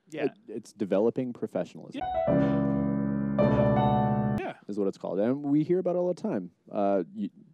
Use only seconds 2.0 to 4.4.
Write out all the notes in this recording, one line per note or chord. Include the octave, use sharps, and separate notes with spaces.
F#5
E5
C#2 C#3 E3 D5
C#2 B2 A3 D5
D5
F#5 A5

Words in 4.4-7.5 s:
Yeah. is what it's called, and we hear about it all the time. Uh, you,